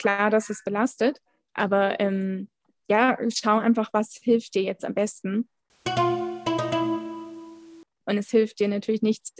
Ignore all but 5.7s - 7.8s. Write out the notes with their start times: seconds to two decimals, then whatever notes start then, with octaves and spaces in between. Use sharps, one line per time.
5.86 F#4
5.97 F4
6.46 E4
6.59 D#4
6.72 E4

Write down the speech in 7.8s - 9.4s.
Und es hilft dir natürlich nicht